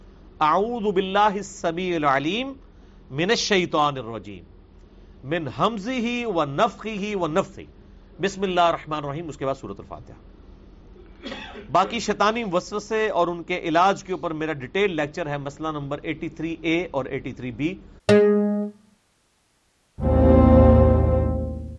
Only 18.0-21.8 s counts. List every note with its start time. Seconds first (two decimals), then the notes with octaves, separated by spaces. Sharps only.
18.09 G#3
20.00 A1 D#2 C4